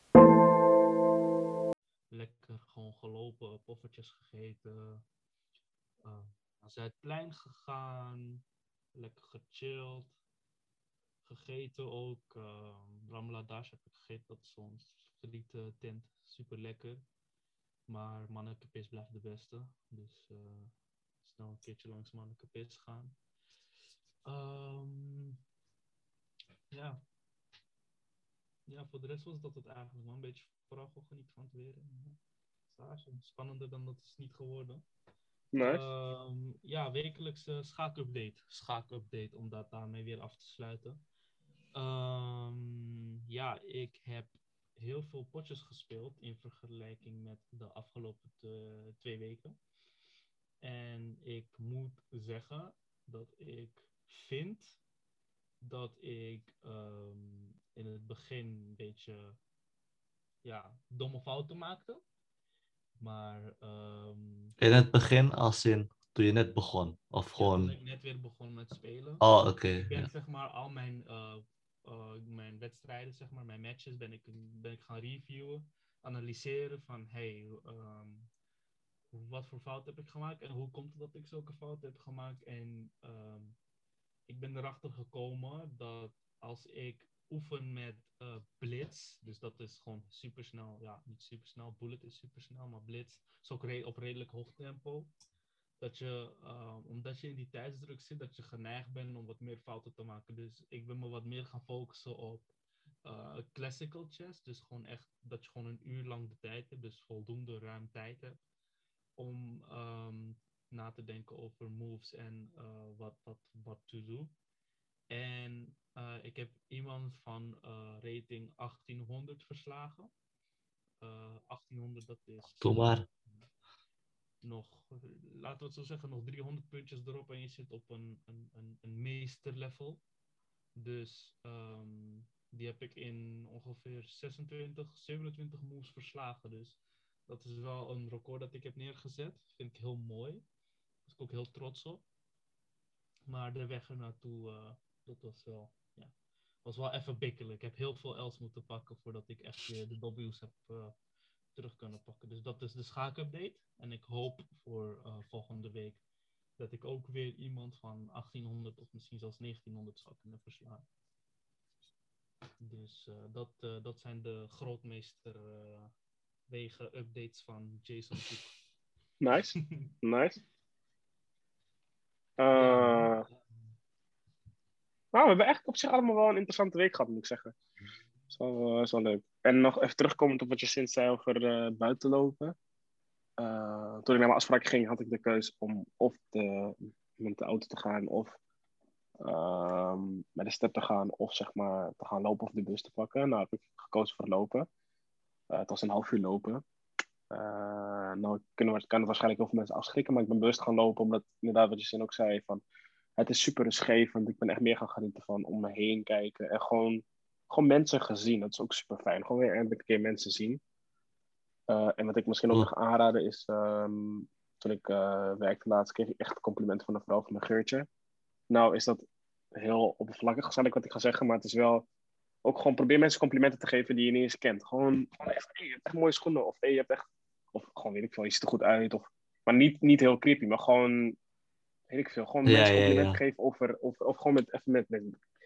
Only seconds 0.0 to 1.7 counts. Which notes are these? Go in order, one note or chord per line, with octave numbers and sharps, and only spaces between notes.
E3 A3 C5 A5 C6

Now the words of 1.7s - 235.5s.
Lekker gewoon gelopen, poffertjes gegeten. Uh, naar Zuidplein gegaan. Lekker gechilled. Gegeten ook. Uh, Ramladash heb ik gegeten, dat zo'n friete tent. Super lekker. Maar mannekepis blijft de beste. Dus uh, snel een keertje langs mannekepis gaan. Ehm, ja. Ja, voor de rest was dat het eigenlijk. wel Een beetje vooral gewoon genieten van het weer. En, stage. Spannender dan dat is niet geworden. Nice. Ehm, ja, wekelijkse schaakupdate. Schaakupdate, om dat daarmee weer af te sluiten. Ehm, ja, ik heb heel veel potjes gespeeld in vergelijking met de afgelopen te- twee weken. En ik moet zeggen dat ik vind dat ik ehm, in het begin een beetje ja, domme fouten maakte. Maar ehm, In het begin, als in toen je net begon. Of ja, gewoon. ik net weer begon met spelen. Oh, oké. Ik ben ja. zeg maar al mijn, eh, eh, mijn wedstrijden, zeg maar, mijn matches, ben ik, ben ik gaan reviewen, analyseren van hey, ehm, wat voor fout heb ik gemaakt en hoe komt het dat ik zulke fouten heb gemaakt. En ik ben erachter gekomen dat als ik oefen met eh, blitz, dus dat is gewoon supersnel, ja, niet supersnel, bullet is supersnel, maar blitz is ook op redelijk hoog tempo dat je, eh, omdat je in die tijdsdruk zit, dat je geneigd bent om wat meer fouten te maken. Dus ik ben me wat meer gaan focussen op eh, classical chess. Dus gewoon echt dat je gewoon een uur lang de tijd hebt, dus voldoende ruim tijd hebt om ehm, na te denken over moves en eh, wat, wat, wat to do. En eh, ik heb iemand van eh, rating 1800 verslagen. Eh, 1800, dat is Doe maar. nog, laten we het zo zeggen, nog 300 puntjes erop en je zit op een, een, een, een meesterlevel. Dus ehm, die heb ik in ongeveer 26, 27 moves verslagen. Dus dat is wel een record dat ik heb neergezet. Vind ik heel mooi. Daar was ik ook heel trots op. Maar de weg ernaartoe, eh dat was wel, ja, was wel even bikkelen. Ik heb heel veel L's moeten pakken voordat ik echt weer de W's heb eh, terug kunnen pakken. Dus dat is de schaakupdate. En ik hoop voor eh, volgende week dat ik ook weer iemand van 1800 of misschien zelfs 1900 zou kunnen verslaan. Dus dat, dat zijn de grootmeester wegen updates van Jason Cook. Nice. Nice. Eh, Ja, nou, we hebben echt op zich allemaal wel een interessante week gehad, moet ik zeggen. Is wel, eh, leuk. En nog even terugkomend op wat je sinds zei over eh buitenlopen. Eh, toen ik naar mijn afspraak ging, had ik de keus om of de, met de auto te gaan of ehm, met de step te gaan of zeg maar te gaan lopen of de bus te pakken. Nou heb ik gekozen voor lopen. Het was een half uur lopen. Eh, nou kunnen kan het waarschijnlijk heel veel mensen afschrikken, maar ik ben bewust gaan lopen omdat inderdaad wat je zin ook zei van het is super rustgevend. Ik ben echt meer gaan genieten van om me heen kijken en gewoon, gewoon mensen gezien. Dat is ook super fijn. Gewoon weer eindelijk een keer mensen zien. Eh, en wat ik misschien ook nog aanraden is, ehm, toen ik eh, werkte laatst, kreeg ik echt een compliment van een vrouw van mijn geurtje. Nou is dat heel oppervlakkig, zal ik wat ik ga zeggen, maar het is wel ook gewoon probeer mensen complimenten te geven die je niet eens kent. Gewoon, gewoon echt, hey, je hebt echt mooie schoenen, of hey, je hebt echt, of gewoon weet ik veel, je ziet er goed uit, of, maar niet, niet heel creepy, maar gewoon, weet ik veel, gewoon Ja, mensen ja. geven, of, er, of, of gewoon met, even met, met, ik